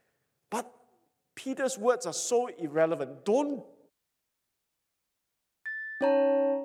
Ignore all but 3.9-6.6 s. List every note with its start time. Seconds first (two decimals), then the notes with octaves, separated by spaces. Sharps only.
5.66 A6
6.01 C#4 D#4 C#5 A5 A#5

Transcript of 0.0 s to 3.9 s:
But Peter's words are so irrelevant. Don't